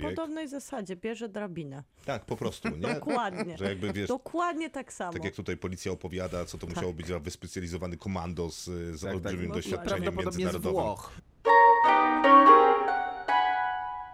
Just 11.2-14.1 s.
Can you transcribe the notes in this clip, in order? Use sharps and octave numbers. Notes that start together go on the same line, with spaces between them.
A#4 C#5 A5 A#5
B3 D#4 F4 G4
C#4 D#4 C#5
C4 G4 G#4 A#4
F#5
F#5 G#5 B5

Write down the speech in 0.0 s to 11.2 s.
podobnej zasadzie bierze drabinę. Tak, po prostu, nie? Dokładnie. Że jakby wiesz, Dokładnie tak samo. tak jak tutaj policja opowiada, co to musiało być za wyspecjalizowany komandos z, z Tak, olbrzymim tak. doświadczeniem Prawdopodobnie z międzynarodowym. Włoch.